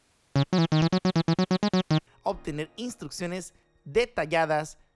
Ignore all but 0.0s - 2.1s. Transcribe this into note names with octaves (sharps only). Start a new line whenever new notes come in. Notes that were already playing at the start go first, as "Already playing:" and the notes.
C#3
F#3
E3
D#3
E3
F#3
F#3
E3
E3
F#3
F#3
G#3
F#3
D#3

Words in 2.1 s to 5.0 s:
a obtener instrucciones detalladas